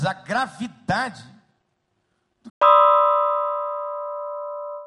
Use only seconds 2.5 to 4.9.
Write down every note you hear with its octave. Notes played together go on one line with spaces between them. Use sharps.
D5 B5 C6 D#6 E6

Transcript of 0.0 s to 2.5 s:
a gravidade do